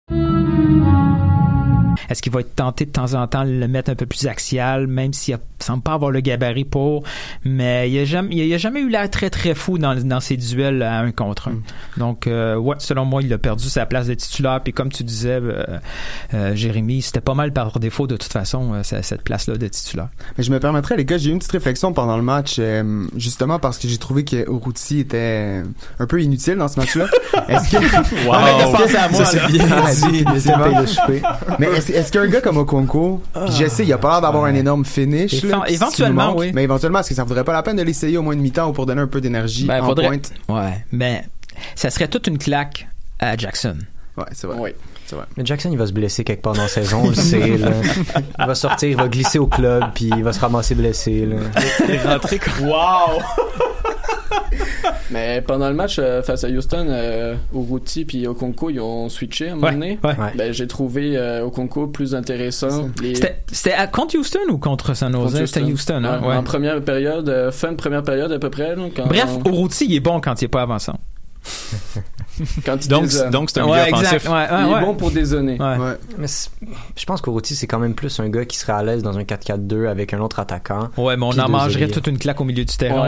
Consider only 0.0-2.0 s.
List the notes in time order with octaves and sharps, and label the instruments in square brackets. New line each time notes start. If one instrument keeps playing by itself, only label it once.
[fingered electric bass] D2 [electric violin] E4
[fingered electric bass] D3 G3
[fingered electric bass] D2 [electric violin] D#4
[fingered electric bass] D3 G3
[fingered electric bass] F#2 [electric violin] C#4
[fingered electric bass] C#3 E3 G3
[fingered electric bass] F#2 [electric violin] C#4
[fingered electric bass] C#3 E3 G3
C2
A#2 F3